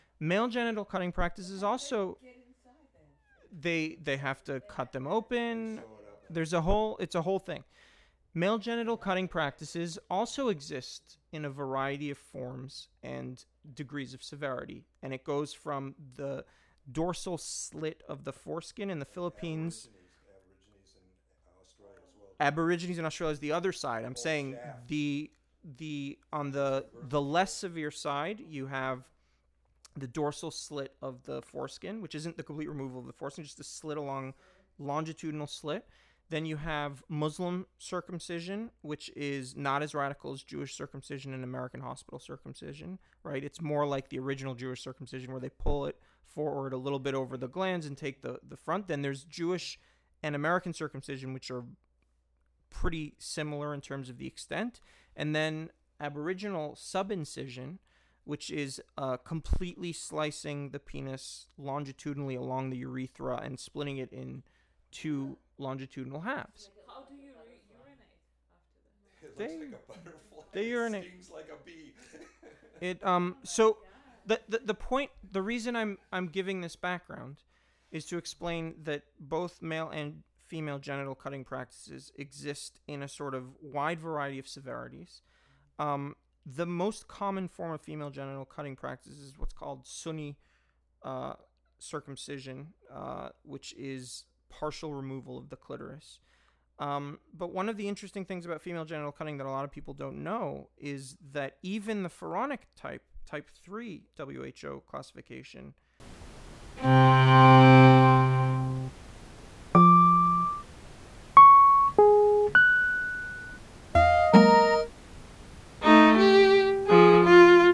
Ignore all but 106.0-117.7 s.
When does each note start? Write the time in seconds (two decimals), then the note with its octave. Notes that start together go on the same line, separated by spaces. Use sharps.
106.80 C3 C4
109.75 F3 D6
111.37 C#6
111.99 G#4
112.55 F#6
113.95 E2 D#5 F5
114.34 F#3 G#3 A#3 A#4 A#5
115.83 A3 D#4
116.18 G4
116.87 F3 G#4
117.25 F4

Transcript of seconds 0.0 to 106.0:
Male genital cutting practices also they they have to cut them open. There's a whole it's a whole thing. Male genital cutting practices also exist in a variety of forms and degrees of severity, and it goes from the dorsal slit of the foreskin in the Philippines. Aborigines in Australia as well. Aborigines in Australia is the other side. I'm saying the the on the the less severe side, you have the dorsal slit of the foreskin, which isn't the complete removal of the foreskin, just the slit along longitudinal slit. Then you have Muslim circumcision, which is not as radical as Jewish circumcision and American hospital circumcision, right? It's more like the original Jewish circumcision where they pull it forward a little bit over the glans and take the, the front. Then there's Jewish and American circumcision, which are pretty similar in terms of the extent. And then Aboriginal subincision, which is uh, completely slicing the penis longitudinally along the urethra and splitting it in two longitudinal halves. How do you re- urinate after that? It They- like a butterfly. they it urinate. Stings like a bee. It um so the, the the point the reason I'm I'm giving this background is to explain that both male and female genital cutting practices exist in a sort of wide variety of severities. Um, the most common form of female genital cutting practice is what's called Sunni uh, circumcision, uh, which is partial removal of the clitoris. Um, but one of the interesting things about female genital cutting that a lot of people don't know is that even the pharaonic type, type 3 WHO classification,